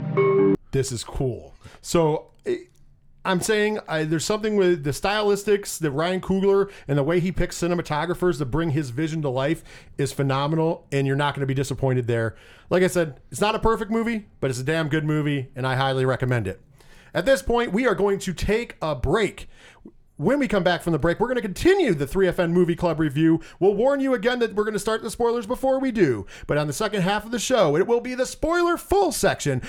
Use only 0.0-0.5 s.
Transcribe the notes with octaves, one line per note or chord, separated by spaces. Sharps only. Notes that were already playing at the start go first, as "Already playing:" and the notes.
Already playing: C3 D#3 G3
G4
D4